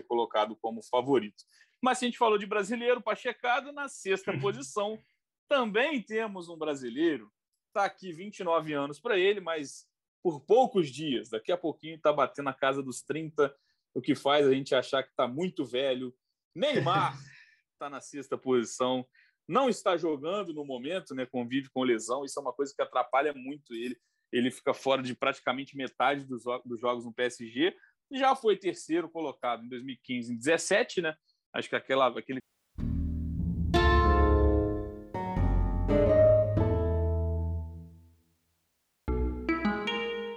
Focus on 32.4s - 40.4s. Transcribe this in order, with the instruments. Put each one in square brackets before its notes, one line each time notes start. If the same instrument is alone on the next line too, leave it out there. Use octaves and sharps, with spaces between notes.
[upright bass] D#1 E3
[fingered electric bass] E1 A1 F3
[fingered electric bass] G#1 C#2 [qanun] F4 A4
[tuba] G#2
[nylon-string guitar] F#3
[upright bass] F#1 [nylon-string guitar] F2
[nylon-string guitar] D3 G#3 D4
[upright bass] G#2 [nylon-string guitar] C#5 D#5
[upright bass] E2 [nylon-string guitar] E4 A4
[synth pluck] B1
E4
G#3
A#4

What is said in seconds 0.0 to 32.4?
colocado como favorito. Mas se a gente falou de brasileiro, Pachecado, na sexta posição, também temos um brasileiro. Está aqui 29 anos para ele, mas por poucos dias. Daqui a pouquinho está batendo a casa dos 30, o que faz a gente achar que está muito velho. Neymar está na sexta posição, não está jogando no momento, né? convive com lesão. Isso é uma coisa que atrapalha muito ele. Ele fica fora de praticamente metade dos, dos jogos no PSG. Já foi terceiro colocado em 2015, em 17, né? Acho que aquela, aquele